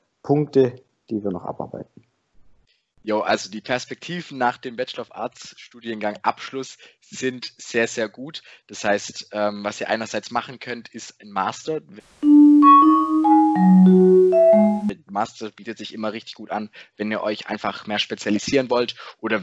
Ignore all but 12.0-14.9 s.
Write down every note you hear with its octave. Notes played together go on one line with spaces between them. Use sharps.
D4
C#6
D#4
G#5
F#3
F#4
E5
G#3